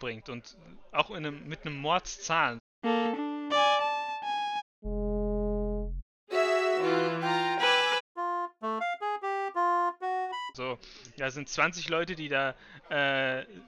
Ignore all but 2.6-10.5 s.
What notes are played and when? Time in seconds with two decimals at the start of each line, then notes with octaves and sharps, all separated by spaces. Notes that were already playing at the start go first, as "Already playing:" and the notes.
2.84 A#3 A4
3.15 D4
3.51 D5 G#5
3.81 A5
4.24 G#5
4.85 F1 G#3
6.31 F#4 G#4 E5 E6
6.79 E3 F4
7.22 F4 G5 A#5
7.60 B4 G#5 D6 E6
8.17 F4
8.62 A3
8.81 F5
9.01 G#4
9.22 G4
9.55 F4
10.01 F#4
10.32 B5